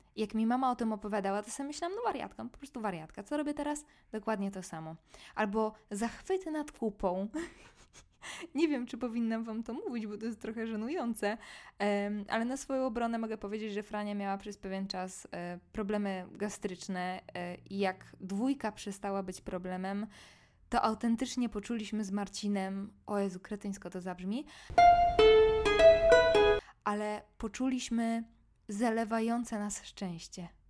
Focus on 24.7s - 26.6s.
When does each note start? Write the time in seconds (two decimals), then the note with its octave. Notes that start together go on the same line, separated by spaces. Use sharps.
24.78 F5
25.19 A4
25.65 G#4
25.79 E5
26.12 B4
26.35 G#4